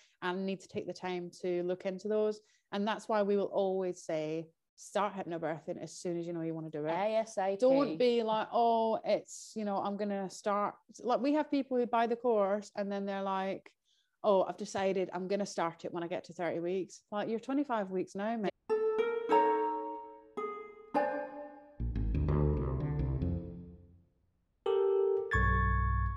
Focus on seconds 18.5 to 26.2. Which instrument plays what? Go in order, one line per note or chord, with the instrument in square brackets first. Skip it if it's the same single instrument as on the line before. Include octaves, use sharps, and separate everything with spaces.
[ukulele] A4
A#4
D#4 A4 C#5 A#5
G#4
D4 C5 D5 G#5
[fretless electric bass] A#1
G#1
D2
D2
C2
D3
C2
F2
[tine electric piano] G4 A4 A#4
B1 G2 C#6 G#6 A6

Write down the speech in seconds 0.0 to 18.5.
and need to take the time to look into those. And that's why we will always say start hypnobirthing as soon as you know you want to do it. ASAP. Don't be like, oh, it's, you know, I'm going to start. Like, we have people who buy the course and then they're like, oh, I've decided I'm going to start it when I get to 30 weeks. Like, you're 25 weeks now, mate.